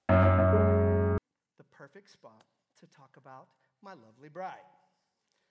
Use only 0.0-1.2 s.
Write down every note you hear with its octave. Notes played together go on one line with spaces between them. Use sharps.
F#2
F#2
F#2
G#3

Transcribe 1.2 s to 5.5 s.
the perfect spot to talk about my lovely bride.